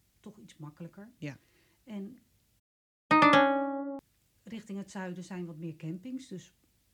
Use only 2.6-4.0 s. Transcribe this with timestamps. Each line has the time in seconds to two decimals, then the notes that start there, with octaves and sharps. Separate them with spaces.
3.11 D#4
3.22 D4
3.33 C#4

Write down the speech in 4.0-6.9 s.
richting het zuiden zijn wat meer campings, dus